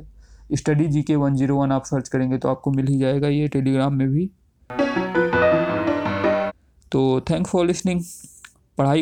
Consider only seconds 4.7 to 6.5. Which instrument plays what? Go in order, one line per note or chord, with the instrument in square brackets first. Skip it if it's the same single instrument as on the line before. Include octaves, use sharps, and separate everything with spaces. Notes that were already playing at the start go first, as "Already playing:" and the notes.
Already playing: [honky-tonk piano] B2
C#4
F#3
[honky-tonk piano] F3 [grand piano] B4
[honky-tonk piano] F2 [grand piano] B4
[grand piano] D#5
[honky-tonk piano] E3
G#2
D4
G2
[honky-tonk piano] G3 [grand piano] D#5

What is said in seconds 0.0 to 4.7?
study G K one zero one आप सर्च करेंगे तो आपको मिल ही जाएगा ये टेलीग्राम में भी।